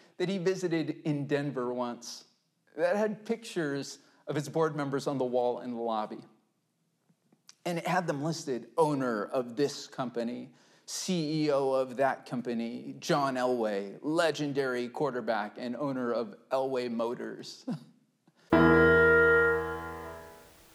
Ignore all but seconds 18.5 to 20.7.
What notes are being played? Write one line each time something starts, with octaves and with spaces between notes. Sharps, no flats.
E2 E4 A#4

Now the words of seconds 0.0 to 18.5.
that he visited in Denver once that had pictures of its board members on the wall in the lobby. And it had them listed owner of this company, CEO of that company, John Elway, legendary quarterback and owner of Elway Motors.